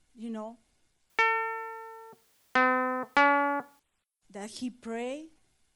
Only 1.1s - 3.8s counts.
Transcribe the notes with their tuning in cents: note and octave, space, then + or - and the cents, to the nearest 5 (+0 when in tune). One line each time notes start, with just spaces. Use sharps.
A4 +35
C4 -45
C#4 +45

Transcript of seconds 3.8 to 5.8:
that he prayed,